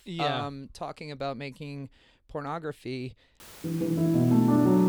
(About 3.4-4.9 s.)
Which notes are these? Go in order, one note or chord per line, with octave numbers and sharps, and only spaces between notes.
E3
E3
E4
B2
A3
D4
F#3